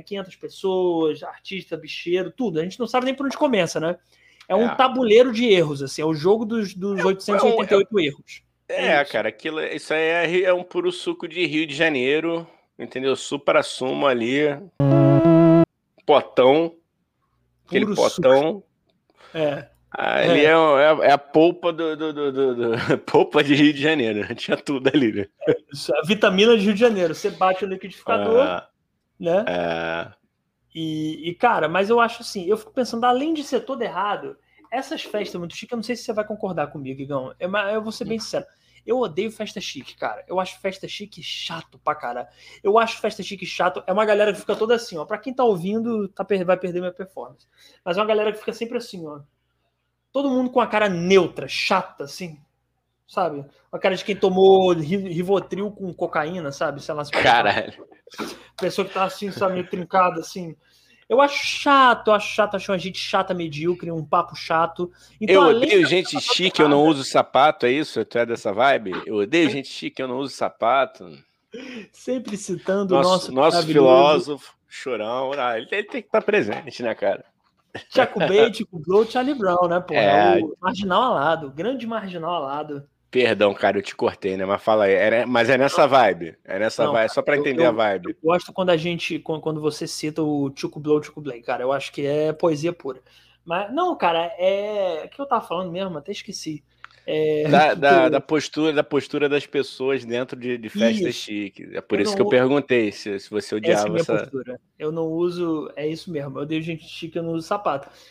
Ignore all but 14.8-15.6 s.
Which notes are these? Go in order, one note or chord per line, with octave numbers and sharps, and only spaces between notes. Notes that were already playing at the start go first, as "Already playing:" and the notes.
Already playing: C#3
E4
E3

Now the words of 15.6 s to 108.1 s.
potão, aquele Puro potão. É. Ali é, é, é, a polpa do, do, do, do, polpa de Rio de Janeiro. Né? Tinha tudo ali, né? A vitamina de Rio de Janeiro. Você bate o liquidificador, ah, né? É. E, e, cara, mas eu acho assim, eu fico pensando, além de ser todo errado, essas festas muito chiques, eu não sei se você vai concordar comigo, Igão. Eu, eu vou ser bem sincero. Eu odeio festa chique, cara. Eu acho festa chique chato pra caralho. Eu acho festa chique chato. É uma galera que fica toda assim, ó. Pra quem tá ouvindo, tá, vai perder minha performance. Mas é uma galera que fica sempre assim, ó. Todo mundo com a cara neutra, chata, assim. Sabe? A cara de quem tomou Rivotril com cocaína, sabe? Sei lá. Se Caralho. Pessoa que tá assim, sabe, meio trincada, assim. Eu acho chato, eu acho chato, acho uma gente chata, medíocre, um papo chato. Então, eu odeio gente chique, eu não uso sapato, é isso? Tu é dessa vibe? Eu odeio gente chique, eu não uso sapato. Sempre citando nosso, o nosso, nosso filósofo, chorão. Ah, ele, tem que estar presente, né, cara? Tiago Bate, o Blow, Charlie Brown, né, pô? É... O marginal alado, grande marginal alado. Perdão, cara, eu te cortei, né? Mas fala aí. É, mas é nessa vibe. É nessa não, vibe, só para entender eu, a vibe. Eu gosto quando a gente, quando você cita o Chuco Blow, Chuco Blay, cara. Eu acho que é poesia pura. Mas, não, cara, é. O que eu tava falando mesmo? Até esqueci. É... Da, da, da, postura, da postura das pessoas dentro de, de festas chiques. É por eu isso que eu perguntei se, se você odiava essa. É essa... postura. Eu não uso. É isso mesmo. Eu odeio gente chique, eu não uso sapato.